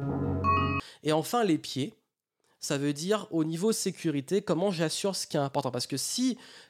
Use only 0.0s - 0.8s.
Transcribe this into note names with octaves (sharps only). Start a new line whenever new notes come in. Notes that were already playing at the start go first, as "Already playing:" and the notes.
Already playing: C#3
F#2
F#2
G#3 C#6
C#3 D#6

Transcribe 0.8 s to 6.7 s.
Et enfin les pieds, ça veut dire au niveau sécurité, comment j'assure ce qui est important. Parce que si,